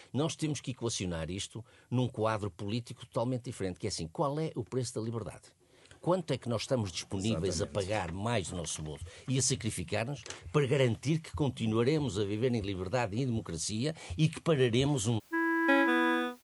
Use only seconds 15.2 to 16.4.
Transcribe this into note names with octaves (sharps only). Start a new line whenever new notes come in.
E4
C#4
B3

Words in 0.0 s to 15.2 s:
nós temos que equacionar isto num quadro político totalmente diferente, que é assim, qual é o preço da liberdade? quanto é que nós estamos disponíveis Exatamente. a pagar mais do nosso bolso e a sacrificar-nos para garantir que continuaremos a viver em liberdade e em democracia e que pararemos um